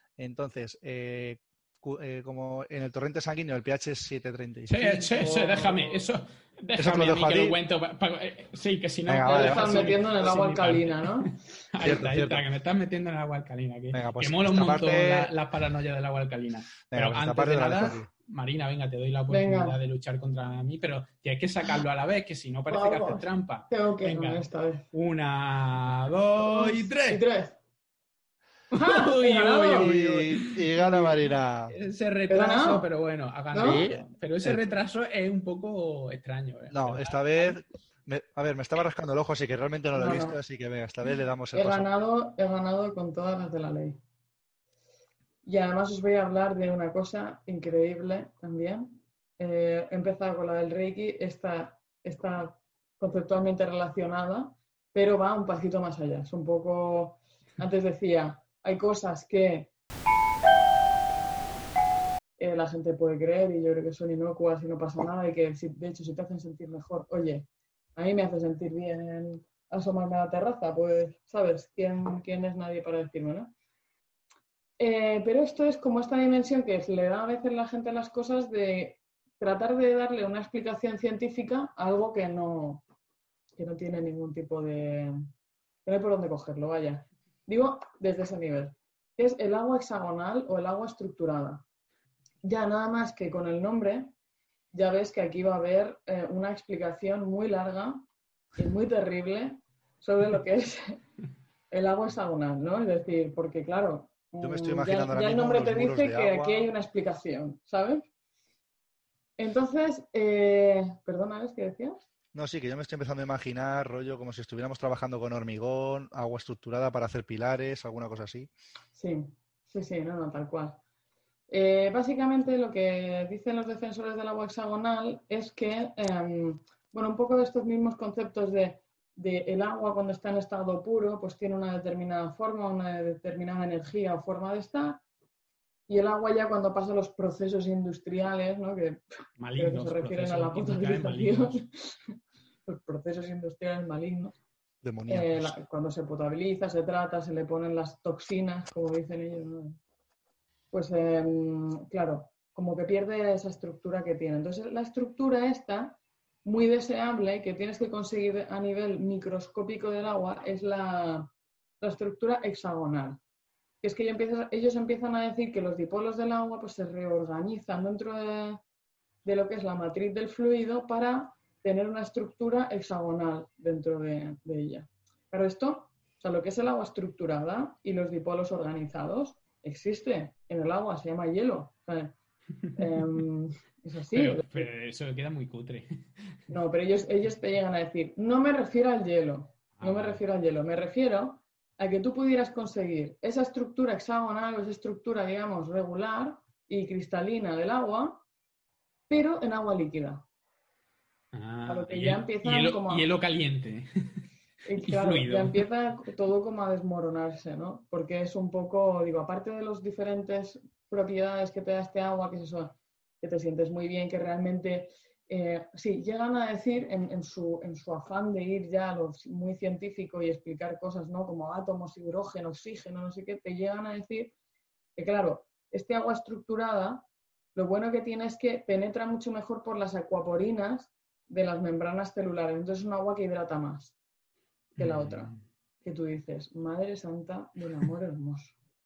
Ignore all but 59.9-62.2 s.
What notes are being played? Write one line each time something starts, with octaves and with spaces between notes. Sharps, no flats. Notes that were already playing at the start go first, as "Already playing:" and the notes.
A5 B5 C#7
E5 F#5 G5 G6 G7
F#5 G#5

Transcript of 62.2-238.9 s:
eh, la gente puede creer y yo creo que son inocuas y no pasa nada y que de hecho si te hacen sentir mejor, oye, a mí me hace sentir bien asomarme a la terraza, pues, ¿sabes? ¿Quién, quién es nadie para decirme, no? Eh, pero esto es como esta dimensión que le da a veces la gente las cosas de tratar de darle una explicación científica a algo que no, que no tiene ningún tipo de... no hay por dónde cogerlo, vaya. Digo, desde ese nivel. Es el agua hexagonal o el agua estructurada. Ya nada más que con el nombre, ya ves que aquí va a haber eh, una explicación muy larga y muy terrible sobre lo que es el agua hexagonal, ¿no? Es decir, porque claro, yo me estoy imaginando ya, el nombre te dice que aquí hay una explicación, ¿sabes? Entonces, eh, perdona, ¿qué decías? No, sí, que yo me estoy empezando a imaginar rollo como si estuviéramos trabajando con hormigón, agua estructurada para hacer pilares, alguna cosa así. Sí, sí, sí, no, no, tal cual. Eh, básicamente lo que dicen los defensores del agua hexagonal es que, em, bueno, un poco de estos mismos conceptos de el agua cuando está en estado puro, pues tiene una determinada forma, una determinada energía o forma de estar. Y el agua ya cuando pasa los procesos industriales, ¿no? que, se refieren a la potabilización, los procesos industriales malignos. Eh, cuando se potabiliza, se trata, se le ponen las toxinas, como dicen ellos, pues em, claro, como que pierde esa estructura que tiene. Entonces la estructura esta muy deseable que tienes que conseguir a nivel microscópico del agua es la, estructura hexagonal. Es que ellos empiezan a decir que los dipolos del agua pues, se reorganizan dentro de, lo que es la matriz del fluido para tener una estructura hexagonal dentro de, ella. Pero esto, o sea, lo que es el agua estructurada y los dipolos organizados, existe en el agua, se llama hielo. Em, es así. Pero, eso queda muy cutre. No, pero ellos, ellos te llegan a decir, no me refiero al hielo, no me ah. refiero al hielo, me refiero a que tú pudieras conseguir esa estructura hexagonal o esa estructura, digamos, regular y cristalina del agua, pero en agua líquida. Ah, ya hielo, caliente. Y claro, ya empieza todo como a desmoronarse, ¿no? Porque es un poco, digo, aparte de los diferentes propiedades que te da este agua, que es eso, que te sientes muy bien, que realmente, eh, sí, llegan a decir en, su, en su afán de ir ya a lo muy científico y explicar cosas, ¿no? Como átomos, hidrógeno, oxígeno, no sé qué, te llegan a decir que, claro, este agua estructurada, lo bueno que tiene es que penetra mucho mejor por las acuaporinas de las membranas celulares. Entonces es un agua que hidrata más que la otra. Mm. Que tú dices, Madre Santa del amor hermoso.